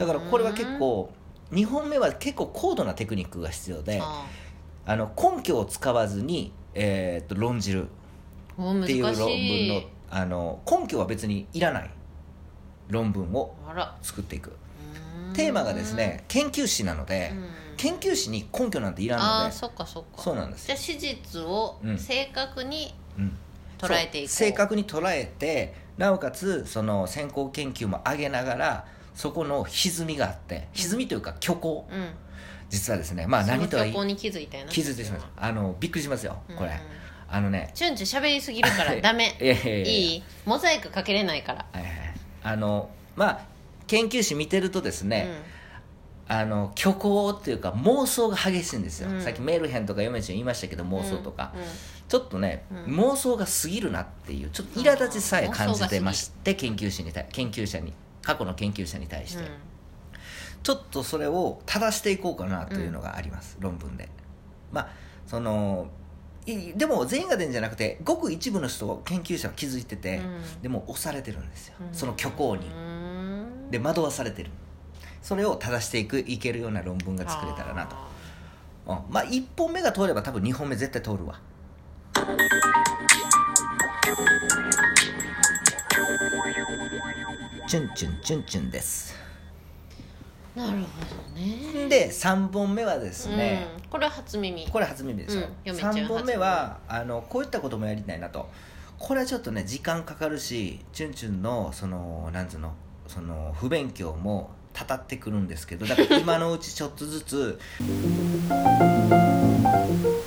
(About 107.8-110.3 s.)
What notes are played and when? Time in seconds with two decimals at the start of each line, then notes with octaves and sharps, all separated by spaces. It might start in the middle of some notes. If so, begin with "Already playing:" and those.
Already playing: G1
107.88 G2
108.04 F3
108.19 F3
108.34 F3
108.50 C#4 F5
108.65 A#1 G5
108.80 F3 F5
108.96 A2
109.11 F3 F5
109.27 C#4
109.42 A1
109.57 A1
109.65 G5
109.73 G2 F5
109.89 F3
110.04 A#4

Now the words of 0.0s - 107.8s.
だからこれは結構 2本目は結構高度なテクニックが必要であ。あの根拠を使わずに、えーっと論じる。っていう論文のあの根拠は別にいらない論文を作っていくテーマがですね研究誌なので、うん。研究誌に根拠なんていらんああのでそっかそっか。そうなんです。じゃあ史実をうん。正確にうん。捉えていこう。そう正確に捉えてなおかつその先行研究も上げながらそこの歪みがあって歪みというか虚構、うん。実はですねまあ何とは言いに気づいたよな。気づいてしまいますあのびっくりしますよこれ、うん。あのねチュンチュン喋りすぎるからダメ。いやい。モザイクかけれないから。はいはいはい。あのまあ研究誌見てるとですね、あの虚構っていうか妄想が激しいんですよ、うん。さっきメール編とか嫁ちゃん言いましたけど妄想とか、うん。うん。ちょっとね、うん。妄想が過ぎるなっていうちょっと苛立ちさえ感じてまして研究者に対研究者に過去の研究者に対して、うん。ちょっとそれを正していこうかなというのがあります、論文で。まあそのいでも全員が出るんじゃなくてごく一部の人研究者は気づいてて、うん。でも押されてるんですよ、うん。その虚構に、うんで惑わされてる。それを正していくいけるような論文が作れたらなと、うん、まあ1本目が通れば多分2本目絶対通るわ。チュンチュンチュンチュンです。なるほどね。で3本目はですね、うん、これは初耳。これ初耳でしょ、うん3本目はあのこういったこともやりたいなと。これはちょっとね時間かかるしチュンチュンのそのなんつうのその不勉強もたたってくるんですけどだから今のうちちょっとずつ